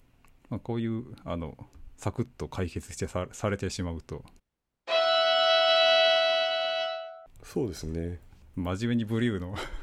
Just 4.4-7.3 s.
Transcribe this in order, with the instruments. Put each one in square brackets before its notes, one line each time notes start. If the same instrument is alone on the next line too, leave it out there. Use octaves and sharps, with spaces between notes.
[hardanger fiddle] E5 F#5